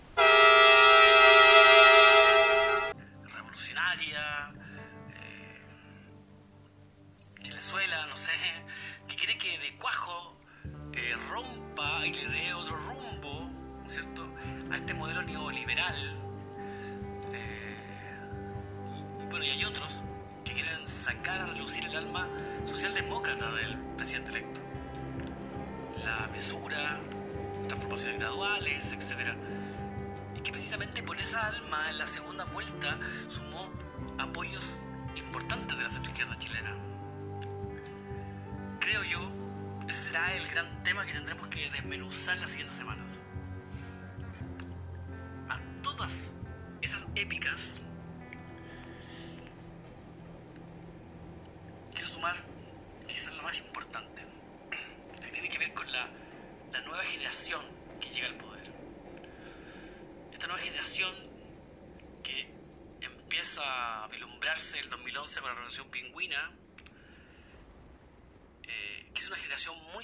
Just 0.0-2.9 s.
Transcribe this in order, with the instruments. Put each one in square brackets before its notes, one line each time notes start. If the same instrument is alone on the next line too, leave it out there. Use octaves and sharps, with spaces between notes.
[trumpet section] G4 G#4 A#4 E5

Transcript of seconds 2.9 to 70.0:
revolucionaria, chilezuela, no sé, que quiere que de cuajo eh, rompa y le dé otro rumbo, ¿cierto?, a este modelo neoliberal. Eh, y, bueno, y hay otros que quieren sacar a relucir el alma socialdemócrata del presidente electo. La mesura, transformaciones graduales, etc. Y que precisamente por esa alma en la segunda vuelta sumó apoyos importantes de la centroizquierda chilena. Creo yo, ese será el gran tema que tendremos que desmenuzar las siguientes semanas. A todas esas épicas quiero sumar quizás la más importante, que tiene que ver con la, la nueva generación que llega al poder. Esta nueva generación que empieza a vislumbrarse el 2011 con la Revolución Pingüina, eh, que es una generación muy